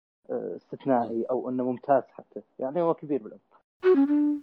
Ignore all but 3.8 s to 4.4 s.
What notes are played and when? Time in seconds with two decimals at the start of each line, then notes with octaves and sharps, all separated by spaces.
3.84 F#4
3.96 C#4
4.07 D4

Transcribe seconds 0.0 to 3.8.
أه استثنائي أو أنه ممتاز حتى يعني هو كبير بالعمر.